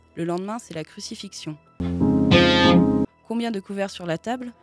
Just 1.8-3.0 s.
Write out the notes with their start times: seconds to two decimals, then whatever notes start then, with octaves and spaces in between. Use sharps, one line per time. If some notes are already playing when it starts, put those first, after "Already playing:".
Already playing: F2
2.00 C#3 G#3 C4 D#4
2.31 F2 F3
2.63 C#3 G#3 C4 D#4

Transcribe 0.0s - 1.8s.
Le lendemain, c'est la crucifixion.